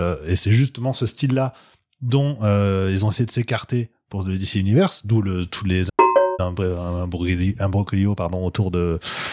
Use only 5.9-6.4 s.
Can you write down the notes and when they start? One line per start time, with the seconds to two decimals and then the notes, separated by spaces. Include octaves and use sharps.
5.99 F#4 A#5
6.16 C#5